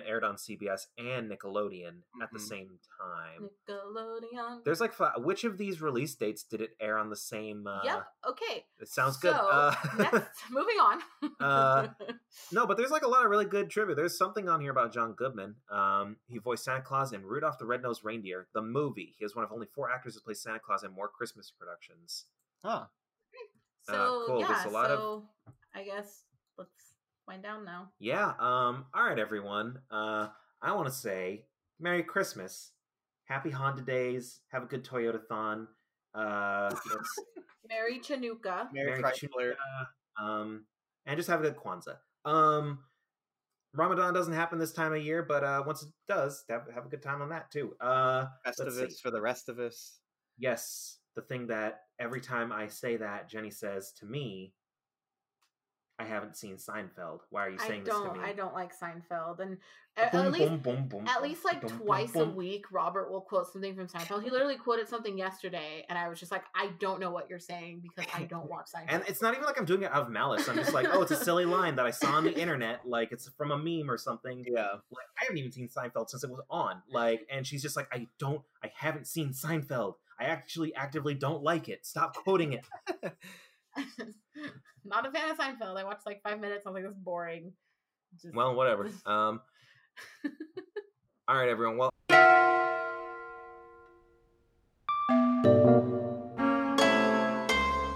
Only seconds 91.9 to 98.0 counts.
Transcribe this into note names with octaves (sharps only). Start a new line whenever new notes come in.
F4 A#4 E5 F#5
D6
B3 E5
G#2 B2 A4 D5
B2 A#3
A#3 C#4
C3 A3 E4 C#5
C#2 C5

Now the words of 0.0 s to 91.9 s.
it aired on CBS and Nickelodeon at the Mhm. same time. Nickelodeon. There's like fi- which of these release dates did it air on the same? Uh, yep. Okay. It sounds good. Uh, next, moving on. Uh, no, but there's like a lot of really good trivia. There's something on here about John Goodman. Um, he voiced Santa Claus in Rudolph the Red-Nosed Reindeer, the movie. He is one of only four actors to play Santa Claus in more Christmas productions. Huh. So cool. yeah. There's a lot of- so I guess let's wind down now. Yeah. Um. All right, everyone. Uh, I want to say Merry Christmas, Happy Honda Days. Have a good Toyotathon. Uh, let's Mary Chinooka. Merry Merry Chrysler. Chanukah, um, and just have a good Kwanzaa. Um, Ramadan doesn't happen this time of year, but uh, once it does, have, have a good time on that too. Uh, let's see. Festivus for the rest of us. Yes, the thing that every time I say that, Jenny says to me, "I haven't seen Seinfeld. Why are you I saying this to me?" I don't like Seinfeld, and at, Boom, at least boom, boom, boom, at least like boom, boom, twice a week, Robert will quote something from Seinfeld. He literally quoted something yesterday, and I was just like, I don't know what you're saying because I don't watch Seinfeld. And it's not even like I'm doing it out of malice. I'm just like, oh, it's a silly line that I saw on the internet, like it's from a meme or something. Yeah. Like I haven't even seen Seinfeld since it was on. Like, and she's just like, I don't, I haven't seen Seinfeld. I actually actively don't like it. Stop quoting it. not a fan of Seinfeld. I watched like five minutes. I was like, this is boring. Just, Well, whatever. Um. all right, everyone. Well,